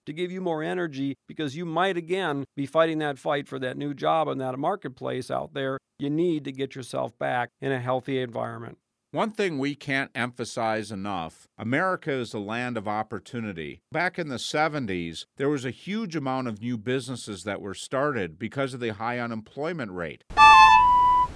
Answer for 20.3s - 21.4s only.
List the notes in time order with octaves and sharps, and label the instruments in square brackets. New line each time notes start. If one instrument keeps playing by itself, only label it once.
[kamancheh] A5 [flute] D6
[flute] C6
B5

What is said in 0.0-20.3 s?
to give you more energy because you might again be fighting that fight for that new job in that marketplace out there. You need to get yourself back in a healthy environment. One thing we can't emphasize enough America is a land of opportunity. Back in the 70s, there was a huge amount of new businesses that were started because of the high unemployment rate.